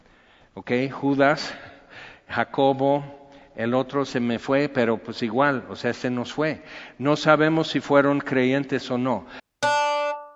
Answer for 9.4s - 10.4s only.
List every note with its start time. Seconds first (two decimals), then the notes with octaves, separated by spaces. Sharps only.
9.63 D4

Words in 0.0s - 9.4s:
¿ok? Judas, Jacobo, el otro se me fue, pero pues igual, o sea, se nos fue. No sabemos si fueron creyentes o no.